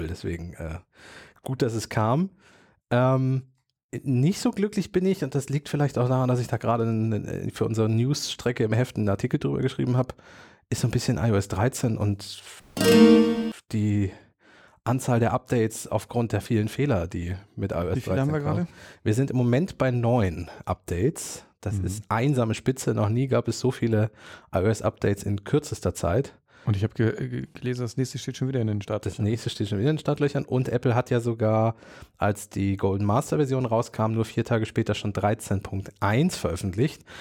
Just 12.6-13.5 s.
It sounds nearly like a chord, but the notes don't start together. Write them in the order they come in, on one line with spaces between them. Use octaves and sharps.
C#4 D#4 A#4 A#3 A3